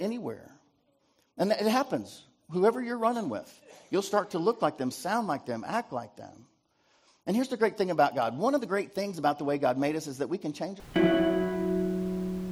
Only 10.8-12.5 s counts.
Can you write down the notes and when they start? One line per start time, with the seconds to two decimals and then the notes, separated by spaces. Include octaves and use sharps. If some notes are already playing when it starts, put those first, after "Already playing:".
10.96 F#3 E4